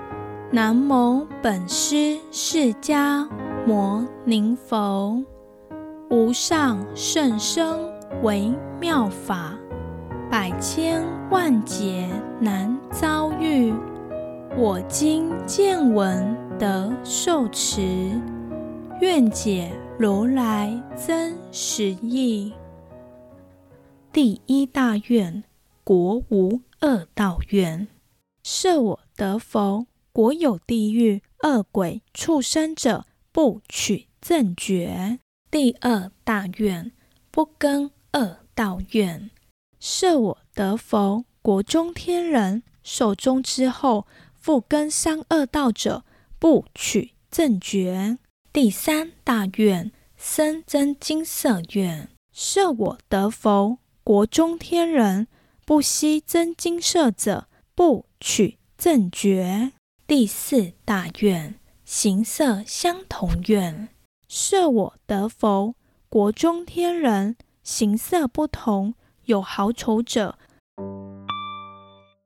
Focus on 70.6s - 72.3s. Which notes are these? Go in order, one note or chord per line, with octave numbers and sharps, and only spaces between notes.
G2
D6